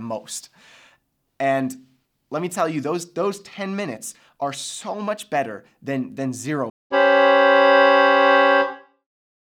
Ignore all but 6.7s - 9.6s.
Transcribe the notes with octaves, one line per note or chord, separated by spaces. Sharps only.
C#4 G4 C5 C#5 B5